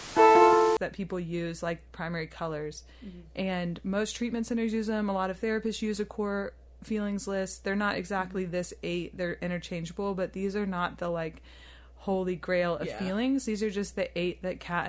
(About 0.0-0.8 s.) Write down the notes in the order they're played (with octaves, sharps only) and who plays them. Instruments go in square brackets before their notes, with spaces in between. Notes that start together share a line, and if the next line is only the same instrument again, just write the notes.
[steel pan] E4 [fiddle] A4
[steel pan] F4
A4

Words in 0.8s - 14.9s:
that people use, like primary colors. Mm-hmm. And most treatment centers use them. A lot of therapists use a core feelings list. They're not exactly Mm-hmm. this eight. They're interchangeable, but these are not the like holy grail of Yeah. feelings. These are just the eight that Kat